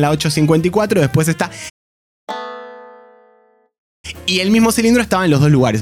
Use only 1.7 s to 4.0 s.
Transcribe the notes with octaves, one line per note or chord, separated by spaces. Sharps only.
A3 B3